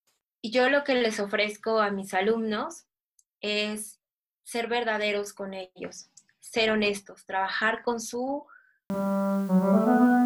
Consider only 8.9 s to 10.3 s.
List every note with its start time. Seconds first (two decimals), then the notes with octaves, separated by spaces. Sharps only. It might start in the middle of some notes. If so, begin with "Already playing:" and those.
Already playing: G3
9.48 F#3
9.61 G3
9.73 A3
9.86 B3
9.99 B3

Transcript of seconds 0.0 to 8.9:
Y yo lo que les ofrezco a mis alumnos es ser verdaderos con ellos, ser honestos, trabajar con su